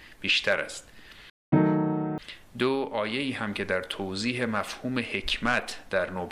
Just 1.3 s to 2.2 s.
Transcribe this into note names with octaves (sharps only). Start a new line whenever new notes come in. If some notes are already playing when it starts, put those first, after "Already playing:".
D#3 F#3 A3 D#4